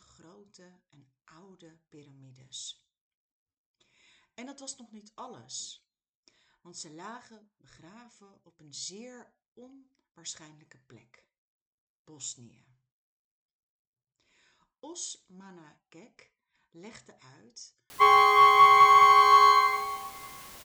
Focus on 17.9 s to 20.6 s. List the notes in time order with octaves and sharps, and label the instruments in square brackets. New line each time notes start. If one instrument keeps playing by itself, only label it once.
[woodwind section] G#4 G5 C6 C#6